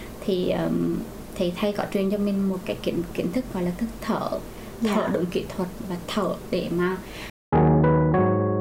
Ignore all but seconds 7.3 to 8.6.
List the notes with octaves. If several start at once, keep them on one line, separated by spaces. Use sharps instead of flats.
D#2 D#3 F#3 G#4
B4
G#2 F#3 C#5